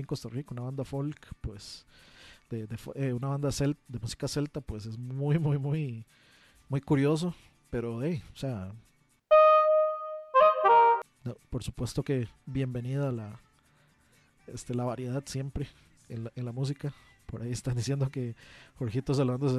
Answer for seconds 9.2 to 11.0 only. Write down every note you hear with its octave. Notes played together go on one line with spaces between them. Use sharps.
D#5
C5
D#5
G4
A#4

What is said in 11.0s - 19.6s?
por supuesto que bienvenida la, este, la variedad siempre en la, en la música. Por ahí están diciendo que Jorgito saludándose